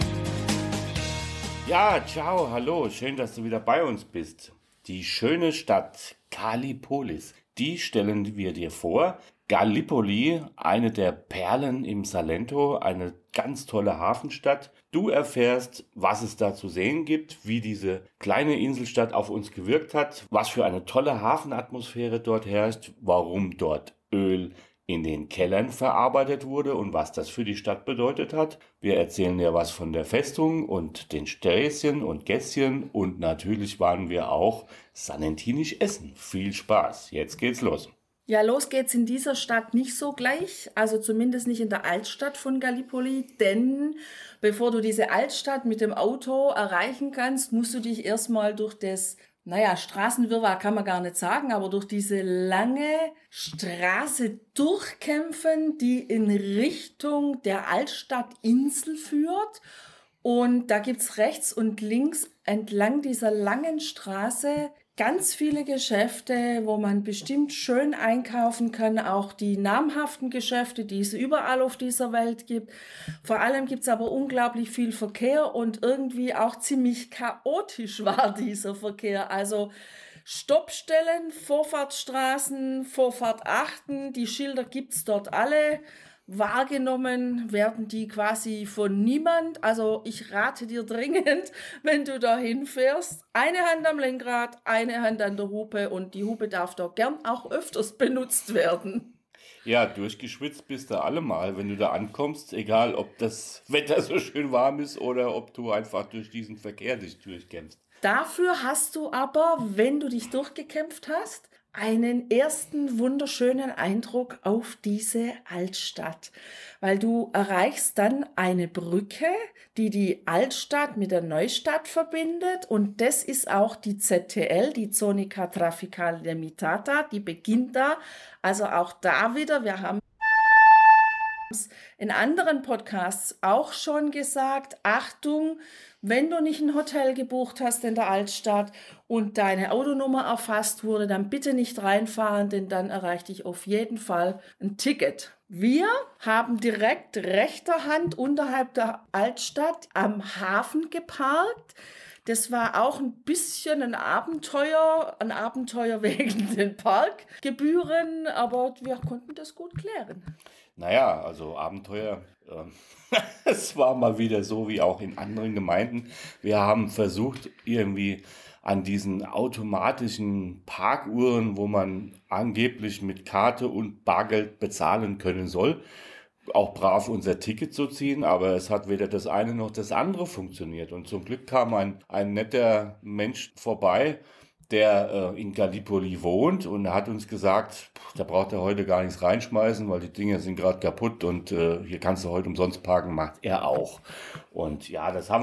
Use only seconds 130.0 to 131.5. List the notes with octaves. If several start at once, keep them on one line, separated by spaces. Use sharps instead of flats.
A5